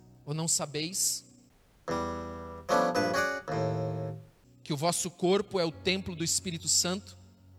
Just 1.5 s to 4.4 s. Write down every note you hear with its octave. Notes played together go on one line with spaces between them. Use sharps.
E2 G3
F3 G3 A3 B3 C#4 D4
A#1 G2 B4 A5
C#4 F#4 G#4 D5 F#5
D#2 A2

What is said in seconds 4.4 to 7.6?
que o vosso corpo é o templo do Espírito Santo,